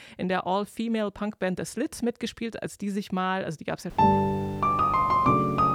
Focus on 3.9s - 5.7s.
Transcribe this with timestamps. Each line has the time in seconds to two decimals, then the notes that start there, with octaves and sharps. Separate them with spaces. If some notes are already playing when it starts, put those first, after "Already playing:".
3.98 G2 D3 G3 A5
4.63 D6
4.79 D#6
4.94 C6
5.10 C6
5.26 C#3 F#3 A3 D4 D6
5.58 D#6